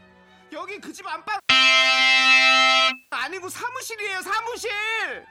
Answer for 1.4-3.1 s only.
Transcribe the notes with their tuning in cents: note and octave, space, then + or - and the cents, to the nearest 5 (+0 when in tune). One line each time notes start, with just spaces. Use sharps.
C4 +0 E5 -10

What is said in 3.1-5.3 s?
아니고 사무실이에요, 사무실.